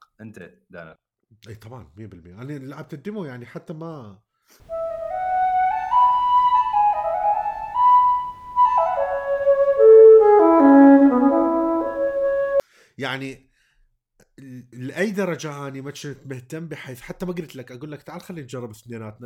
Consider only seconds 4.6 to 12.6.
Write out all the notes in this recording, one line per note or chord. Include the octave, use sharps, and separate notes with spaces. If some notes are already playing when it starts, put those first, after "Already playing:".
E5
D#5
F#5
A5
B5
A5
G#5
D#5
E5
F#5
G#5
A5
B5
B5
A5
E5
F#5
C#5
A4
G#4
E4
C#4
C#4
B3
C#4
E4
C#5
C#5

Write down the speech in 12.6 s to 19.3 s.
يعني لأي درجة أني ما كنت مهتم بحيث حتى ما قلت لك أقول لك تعال خلينا نجرب اثنيناتنا.